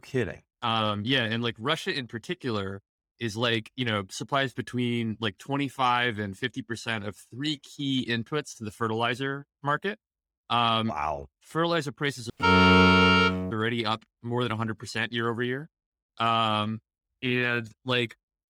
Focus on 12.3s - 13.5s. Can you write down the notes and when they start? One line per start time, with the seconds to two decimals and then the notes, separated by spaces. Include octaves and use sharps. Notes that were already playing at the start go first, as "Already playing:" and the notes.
12.42 F#2 A4 A#4 A#5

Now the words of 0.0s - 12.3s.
kidding. Um, yeah, and like Russia in particular is like, you know, supplies between like 25 and 50% of three key inputs to the fertilizer market. Um, Wow. fertilizer prices